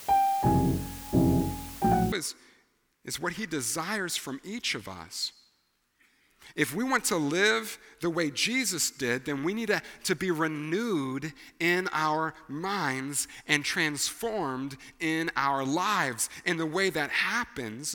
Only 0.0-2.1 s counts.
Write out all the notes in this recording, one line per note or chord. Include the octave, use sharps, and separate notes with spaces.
G5
F#1 F2 C3 E3 G#5
F#1 F2 C3 E3
A#1 A2 F#3 G5
F#5